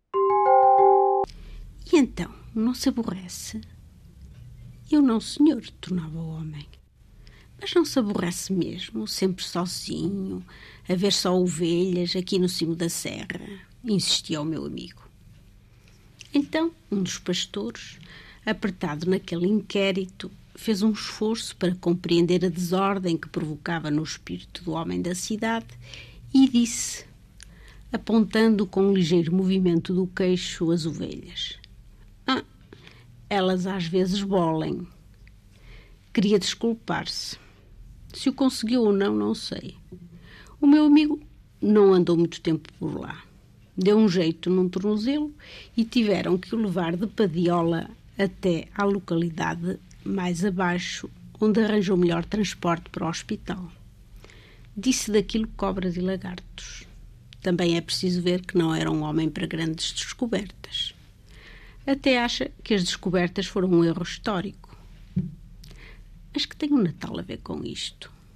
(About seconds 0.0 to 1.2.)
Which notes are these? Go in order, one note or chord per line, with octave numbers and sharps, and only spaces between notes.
G4 C6
G#5
C5 G5
G5
G4 G#5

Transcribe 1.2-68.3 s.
E então, não se aborrece? Eu não, senhor, tornava o homem. Mas não se aborrece mesmo, sempre sozinho, a ver só ovelhas aqui no cimo da serra? Insistia o meu amigo. Então, um dos pastores, apertado naquele inquérito, fez um esforço para compreender a desordem que provocava no espírito do homem da cidade e disse, apontando com um ligeiro movimento do queixo as ovelhas: Ah, elas às vezes bolem. Queria desculpar-se. Se o conseguiu ou não, não sei. O meu amigo não andou muito tempo por lá. Deu um jeito num tornozelo e tiveram que o levar de Padiola até à localidade mais abaixo, onde arranjou melhor transporte para o hospital. Disse daquilo cobras e lagartos. Também é preciso ver que não era um homem para grandes descobertas. Até acha que as descobertas foram um erro histórico. Mas que tem o Natal a ver com isto?